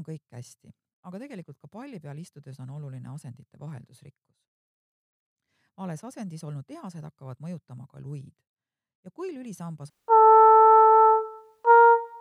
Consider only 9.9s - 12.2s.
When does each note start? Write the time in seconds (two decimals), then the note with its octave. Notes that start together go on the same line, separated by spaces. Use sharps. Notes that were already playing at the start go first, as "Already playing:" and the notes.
10.11 A4
11.67 A#4